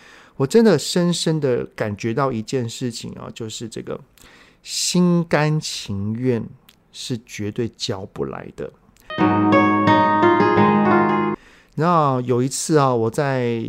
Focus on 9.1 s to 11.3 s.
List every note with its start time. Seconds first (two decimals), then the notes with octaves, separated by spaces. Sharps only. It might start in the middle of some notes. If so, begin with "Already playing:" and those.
Already playing: D#5
9.18 G#2 F#3 B3 D#4
9.52 C#5
9.87 D#4
10.22 F4
10.40 G#4
10.56 D#3 G#3 D#4
10.85 F#4
10.91 F4
11.09 G#4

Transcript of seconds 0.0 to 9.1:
我真的深深的感觉到一件事情啊，就是这个心甘情愿是绝对教不来的。